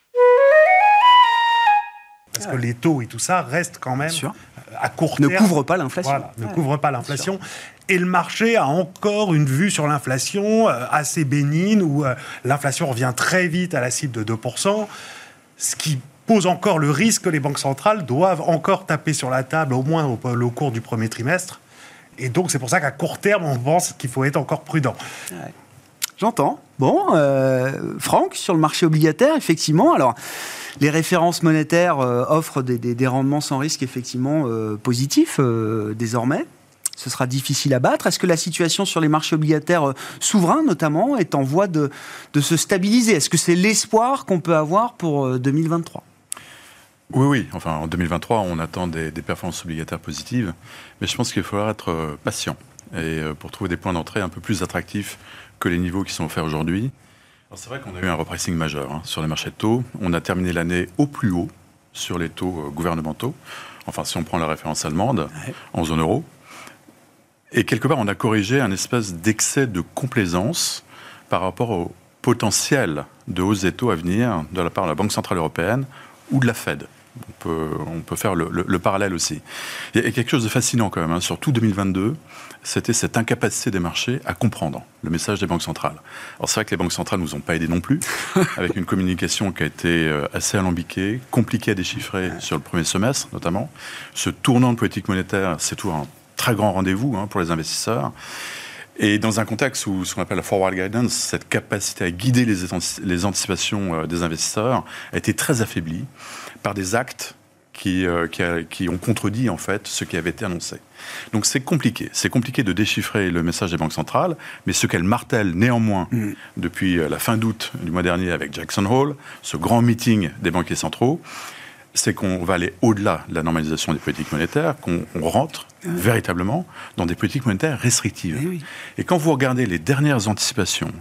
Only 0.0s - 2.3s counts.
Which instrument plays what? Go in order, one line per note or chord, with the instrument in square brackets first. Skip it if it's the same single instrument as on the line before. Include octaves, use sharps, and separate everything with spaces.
[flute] B4
C#5
D#5
F#5
G#5
B5
A#5
G#5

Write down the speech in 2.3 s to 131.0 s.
Parce que les taux et tout ça restent quand même euh, à court terme. Ne couvrent pas l'inflation. Voilà, ne couvrent pas l'inflation. Et le marché a encore une vue sur l'inflation euh, assez bénigne, où l'inflation revient très vite à la cible de 2%, ce qui pose encore le risque que les banques centrales doivent encore taper sur la table, au moins au, cours du premier trimestre. Et donc, c'est pour ça qu'à court terme, on pense qu'il faut être encore prudent. J'entends. Bon, euh, Franck, sur le marché obligataire, effectivement, alors les références monétaires euh, offrent des, rendements sans risque effectivement euh, positifs désormais. Ce sera difficile à battre. Est-ce que la situation sur les marchés obligataires souverains, notamment, est en voie de, de se stabiliser? Est-ce que c'est l'espoir qu'on peut avoir pour 2023 oui, oui. Enfin, en 2023, on attend des, performances obligataires positives, mais je pense qu'il faudra être euh, patient et euh, pour trouver des points d'entrée un peu plus attractifs que les niveaux qui sont offerts aujourd'hui. C'est vrai qu'on a eu un repricing majeur hein, sur les marchés de taux. On a terminé l'année au plus haut sur les taux euh, gouvernementaux. Enfin, si on prend la référence allemande en zone euro. Et quelque part, on a corrigé un espèce d'excès de complaisance par rapport potentiel de hausse des taux à venir de la part de la Banque Centrale Européenne ou de la Fed. On peut, on peut faire le, le, parallèle aussi. Il y a quelque chose de fascinant quand même, hein. sur tout 2022, c'était cette incapacité des marchés à comprendre le message des banques centrales. Alors c'est vrai que les banques centrales ne nous ont pas aidés non plus, avec une communication qui a été euh, assez alambiquée, compliquée à déchiffrer sur le premier semestre notamment. Ce tournant de politique monétaire, c'est tout un très grand rendez-vous hein, pour les investisseurs. Et dans un contexte où ce qu'on appelle la forward guidance, cette capacité à guider les, les anticipations euh, des investisseurs a été très affaiblie par des actes qui, euh, qui, ont contredit en fait ce qui avait été annoncé. Donc c'est compliqué. C'est compliqué de déchiffrer le message des banques centrales, mais ce qu'elles martèlent néanmoins mm. depuis euh, la fin d'août du mois dernier avec Jackson Hole, ce grand meeting des banquiers centraux, c'est qu'on va aller au-delà de la normalisation des politiques monétaires, qu'on rentre véritablement dans des politiques monétaires restrictives. Eh Et quand vous regardez les dernières anticipations